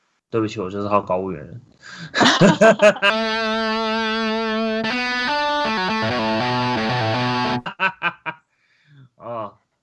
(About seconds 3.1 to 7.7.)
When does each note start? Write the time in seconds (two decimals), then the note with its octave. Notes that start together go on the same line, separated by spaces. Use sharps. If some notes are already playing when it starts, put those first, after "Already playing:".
Already playing: A3
4.84 A3
4.90 B3
5.27 D4
5.65 A3
5.77 F#3
5.90 A3
6.02 A2
6.10 B2
6.19 A2
6.40 B2
6.77 A2
6.89 B2
7.01 A2
7.14 B2
7.44 A3